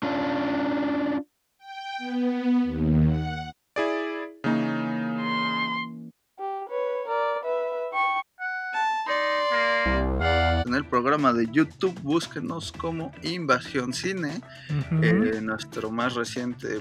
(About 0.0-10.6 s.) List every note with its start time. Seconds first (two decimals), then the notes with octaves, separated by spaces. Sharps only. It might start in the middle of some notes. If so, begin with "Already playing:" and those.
0.03 C#4 D4 F4
1.58 G5
1.98 B3
2.64 D#2
3.07 F#5
3.76 E4 G#4 D5
4.44 C#3 E3 A#3 C#4 D#4
5.22 C6
6.39 G4
6.69 B4 C#5
7.08 A#4 D5
7.43 B4 E5
7.92 G5 C#6
8.40 F#5
8.73 A5
9.07 D#4 D5 C6
9.52 A#3
9.86 C2
10.20 E2 D5 F5 F#5